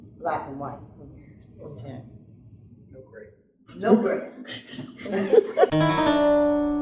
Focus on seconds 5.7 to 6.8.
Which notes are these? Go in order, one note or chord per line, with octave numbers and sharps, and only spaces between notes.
D#3
E4
F#3
D#4
D4